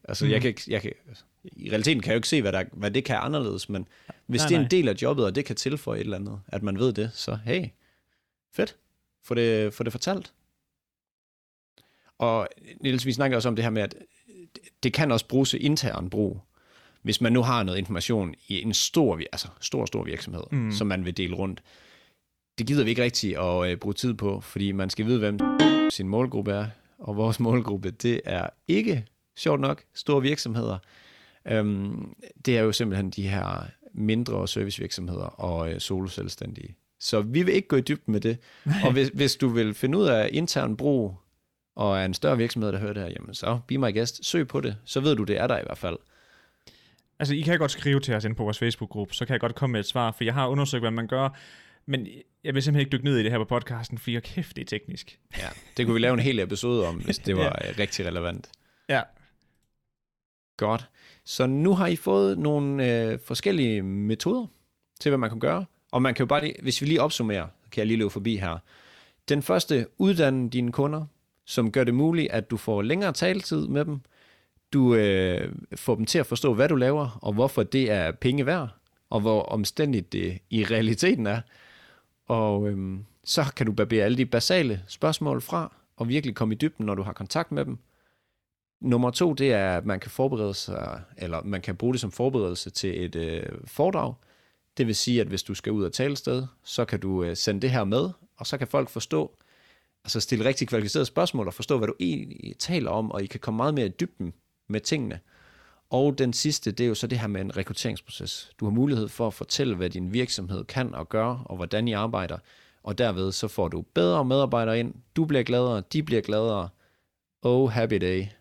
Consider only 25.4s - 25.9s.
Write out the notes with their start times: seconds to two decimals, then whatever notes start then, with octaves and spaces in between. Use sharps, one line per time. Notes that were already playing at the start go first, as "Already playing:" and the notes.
Already playing: C4 D4
25.60 D#4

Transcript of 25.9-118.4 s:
sin målgruppe er. Og vores målgruppe, det er ikke, sjovt nok, store virksomheder. Øhm, det er jo simpelthen de her mindre servicevirksomheder og øh, soloselvstændige. Så vi vil ikke gå i dybden med det. og hvis, hvis du vil finde ud af intern brug, og er en større virksomhed, der hører det her, jamen så be my guest, søg på det, så ved du, det er der i hvert fald. Altså, I kan godt skrive til os ind på vores Facebook-gruppe, så kan jeg godt komme med et svar, for jeg har undersøgt, hvad man gør, men jeg vil simpelthen ikke dykke ned i det her på podcasten, fordi jeg kæft, det er teknisk. Ja, det kunne vi lave en hel episode om, hvis det var ja. rigtig relevant. Ja, Godt. Så nu har I fået nogle øh, forskellige metoder til, hvad man kan gøre. Og man kan jo bare lige, hvis vi lige opsummerer, kan jeg lige løbe forbi her. Den første, uddanne dine kunder, som gør det muligt, at du får længere taletid med dem. Du øh, får dem til at forstå, hvad du laver, og hvorfor det er penge værd, og hvor omstændigt det i realiteten er. Og øhm, så kan du barbere alle de basale spørgsmål fra, og virkelig komme i dybden, når du har kontakt med dem. Nummer to, det er, at man kan forberede sig, eller man kan bruge det som forberedelse til et øh, foredrag. Det vil sige, at hvis du skal ud og tale sted, så kan du øh, sende det her med, og så kan folk forstå, altså stille rigtig kvalificerede spørgsmål og forstå, hvad du egentlig taler om, og I kan komme meget mere i dybden med tingene. Og den sidste, det er jo så det her med en rekrutteringsproces. Du har mulighed for at fortælle, hvad din virksomhed kan og gør, og hvordan I arbejder. Og derved så får du bedre medarbejdere ind. Du bliver gladere, de bliver gladere. Oh, happy day.